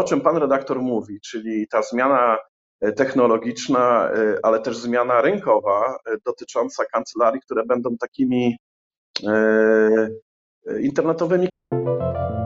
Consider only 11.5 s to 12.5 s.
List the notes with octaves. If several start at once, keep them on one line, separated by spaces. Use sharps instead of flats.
C3 F4 A4
B4 D5
F2 C5 E5
D5 F5
A2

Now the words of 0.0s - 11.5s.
o czym pan redaktor mówi, czyli ta zmiana e, technologiczna, e, ale też zmiana rynkowa e, dotycząca kancelarii, które będą takimi internetowymi